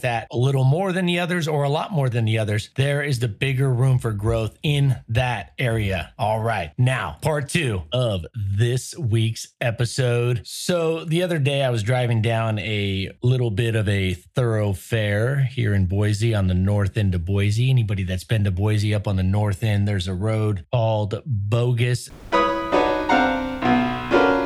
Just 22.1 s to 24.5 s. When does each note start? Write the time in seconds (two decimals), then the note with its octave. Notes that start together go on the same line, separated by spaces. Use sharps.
22.32 E4 B4 C#5 B5 D#6
22.72 D4 D#4 F#4 B4 C#5
23.09 C4 D4 F5 F#5 A#5
23.62 B1 B2
24.11 C#4 D4 F4 F#4 A#4 B4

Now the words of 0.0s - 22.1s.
that a little more than the others, or a lot more than the others, there is the bigger room for growth in that area. All right. Now, part two of this week's episode. So the other day I was driving down a little bit of a thoroughfare here in Boise on the north end of Boise. Anybody that's been to Boise up on the north end, there's a road called Bogus